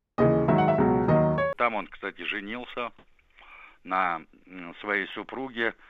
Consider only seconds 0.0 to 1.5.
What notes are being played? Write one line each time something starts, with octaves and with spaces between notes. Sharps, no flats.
D#2 C#3 E3 D#5
G#2 D#3 F#3 E5
F#5
E5
C#2 B2 F#3
D#2 D#3 F#3 D#5
C#5